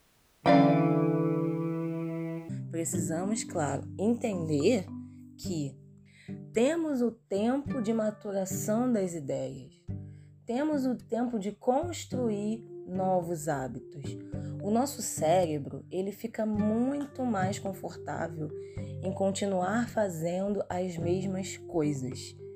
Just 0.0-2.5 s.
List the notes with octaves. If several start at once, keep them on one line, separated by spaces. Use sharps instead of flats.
D3 E3 F#3 C#4 D4 D5 F5 G5